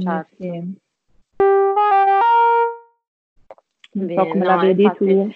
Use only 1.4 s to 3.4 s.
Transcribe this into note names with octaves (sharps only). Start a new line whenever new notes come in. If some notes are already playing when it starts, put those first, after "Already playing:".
Already playing: G4
G#4
G4
G4
A#4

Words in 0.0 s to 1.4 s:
certo. sì.